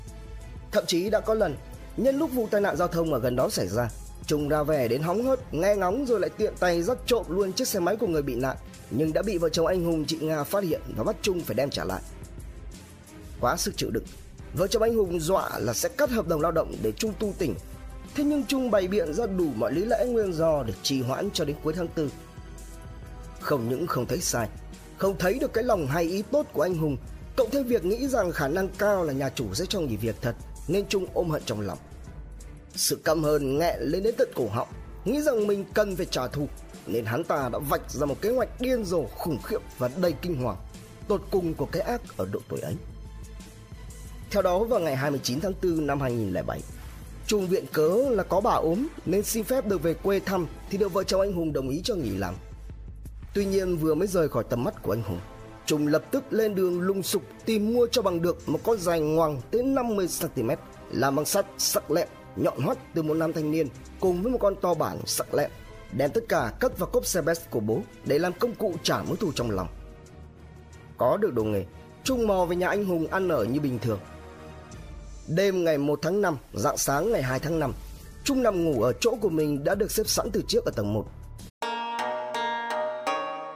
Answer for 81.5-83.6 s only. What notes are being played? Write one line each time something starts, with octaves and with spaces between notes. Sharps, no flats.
A#3
B2
A#3
B2
D#3 C#5